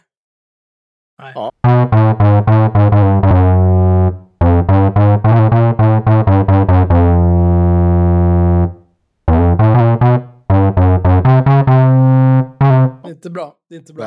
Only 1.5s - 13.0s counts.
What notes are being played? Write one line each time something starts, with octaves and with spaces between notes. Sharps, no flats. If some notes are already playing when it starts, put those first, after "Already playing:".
B2
A2
G#2
A2
G#2
G#2
G2
G2
F#2
F2
G2
G#2
A2
A#2
A2
A#2
A2
A2
G2
G2
F#2
F2
E2
F2
A2
B2
A#2
B2
G2
F#2
F#2
C3
C#3
C3
C#3
C3